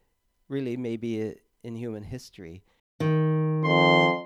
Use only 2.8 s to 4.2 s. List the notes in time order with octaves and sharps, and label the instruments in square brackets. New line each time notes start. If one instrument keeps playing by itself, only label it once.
[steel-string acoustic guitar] D#3
[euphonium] F2 [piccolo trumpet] C6